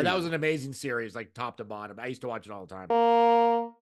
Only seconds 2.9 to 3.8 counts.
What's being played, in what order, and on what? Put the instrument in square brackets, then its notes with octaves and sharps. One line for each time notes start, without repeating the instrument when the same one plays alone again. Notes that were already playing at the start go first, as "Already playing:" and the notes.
Already playing: [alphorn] A#3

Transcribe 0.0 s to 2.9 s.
And that was an amazing series, like top to bottom. I used to watch it all the time.